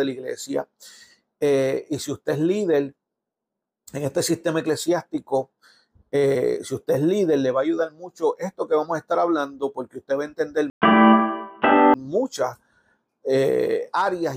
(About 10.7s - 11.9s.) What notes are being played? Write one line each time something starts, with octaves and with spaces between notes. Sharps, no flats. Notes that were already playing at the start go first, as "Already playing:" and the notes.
A3 E4 G4 D5
B3 D4 G4 E5